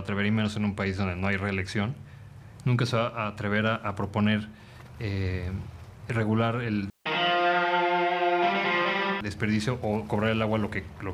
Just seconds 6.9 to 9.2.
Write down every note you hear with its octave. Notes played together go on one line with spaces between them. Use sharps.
D#3
F3
G3
G3
F3
G3